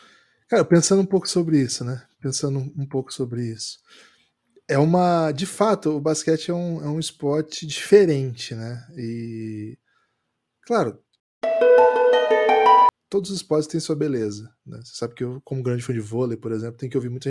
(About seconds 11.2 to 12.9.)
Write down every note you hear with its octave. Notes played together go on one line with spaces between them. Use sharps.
E5
B4
A5
B4
D#5
A4
G5
B5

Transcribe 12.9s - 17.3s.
todos os esportes têm sua beleza. Né? Você sabe que eu, como grande fã de vôlei, por exemplo, tem que ouvir muita